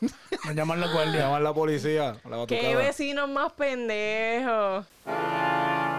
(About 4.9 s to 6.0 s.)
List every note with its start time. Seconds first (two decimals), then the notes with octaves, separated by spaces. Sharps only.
5.06 C#3 E3 A3 D4 F4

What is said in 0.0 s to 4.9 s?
no- Nos llaman los guardias. Llaman la policía. La Qué vecinos más pendejos.